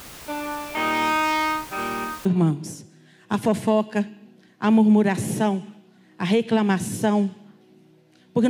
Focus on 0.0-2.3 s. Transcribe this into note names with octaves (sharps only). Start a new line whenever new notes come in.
D4
A#2 G3 D#4
A#2 G3 D#4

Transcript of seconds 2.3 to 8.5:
irmãos? A fofoca, a murmuração, a reclamação. Porque